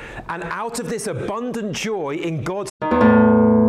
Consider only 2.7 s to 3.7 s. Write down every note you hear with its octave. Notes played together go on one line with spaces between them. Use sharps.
D#3
E2
A2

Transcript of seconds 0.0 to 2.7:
And out of this abundant joy in God